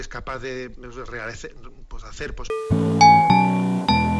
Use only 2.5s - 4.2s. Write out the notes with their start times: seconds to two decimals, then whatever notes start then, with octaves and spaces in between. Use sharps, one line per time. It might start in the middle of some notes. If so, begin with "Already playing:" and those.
Already playing: A4
2.70 G#2 E3 A3 C#4
3.01 G#5
3.29 B2 F#3 C#4 A5
3.88 E2 B2 G#3 B3 A5